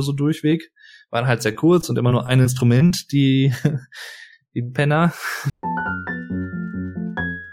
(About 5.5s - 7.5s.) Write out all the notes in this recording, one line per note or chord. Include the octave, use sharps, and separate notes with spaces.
F3 B3 A5
F#6
F#2 F6
F3 B3 A6
F#2
F3 A3
F#2
F3 A3
F2 G#6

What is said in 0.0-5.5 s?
so durchweg, waren halt sehr kurz und immer nur ein Instrument, die die Penner.